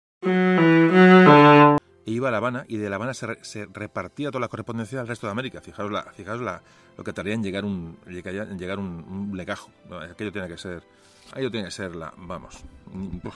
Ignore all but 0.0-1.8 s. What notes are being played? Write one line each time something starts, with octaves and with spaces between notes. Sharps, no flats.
F#3
E3
F#3
D3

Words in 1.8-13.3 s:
e iba a La Habana y de La Habana se, repartía toda la correspondencia al resto de América. Fijaos, la, fijaos la, lo que tardaría en llegar un, en llegar un, legajo. Aquello tiene que ser, tiene que ser la, vamos,